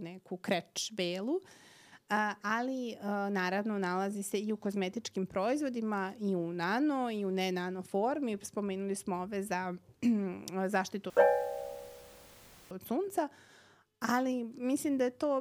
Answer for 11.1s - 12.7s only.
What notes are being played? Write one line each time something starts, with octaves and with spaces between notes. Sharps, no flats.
B4 C#5 D#5 G5 G#5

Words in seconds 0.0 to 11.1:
neku kreč belu. Uh, ali naravno nalazi se i u kozmetičkim proizvodima i u nano i u ne nano formi. Spomenuli smo ove za zaštitu